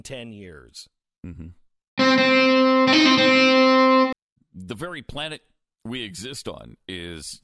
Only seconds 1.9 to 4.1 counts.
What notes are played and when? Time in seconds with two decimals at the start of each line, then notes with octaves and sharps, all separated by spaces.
1.99 C4
2.18 C4
2.87 C4
2.93 D#4
3.05 C4
3.18 C4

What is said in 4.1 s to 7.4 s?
The very planet we exist on is